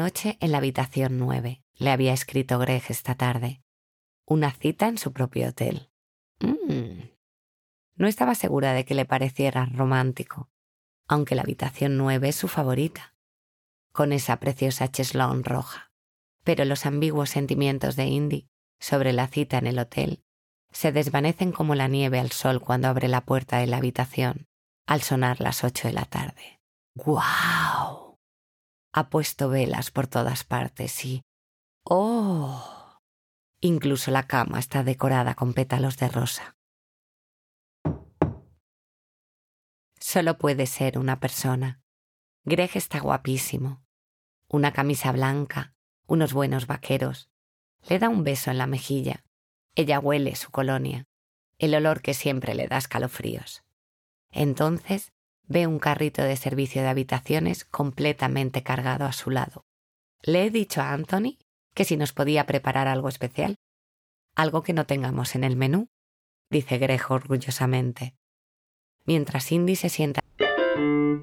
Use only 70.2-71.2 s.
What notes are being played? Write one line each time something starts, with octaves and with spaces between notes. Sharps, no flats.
G#4 D5 F5
E4 F4 C5
D3